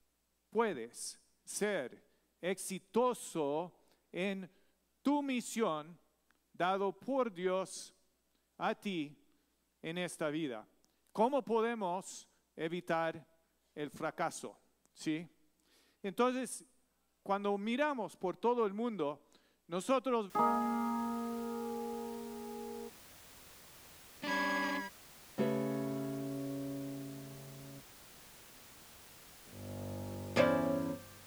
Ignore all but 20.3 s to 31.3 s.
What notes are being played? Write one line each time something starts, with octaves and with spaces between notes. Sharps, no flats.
A#3 G#4
G3 C#4 D4 B5 G#6
C#3 A3 C#4 G4 B4 E5
G1
E2 C#4 E4 C5 D5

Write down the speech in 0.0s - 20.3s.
puedes ser exitoso en tu misión dado por Dios a ti en esta vida? ¿Cómo podemos evitar el fracaso? ¿Sí? Entonces, cuando miramos por todo el mundo, nosotros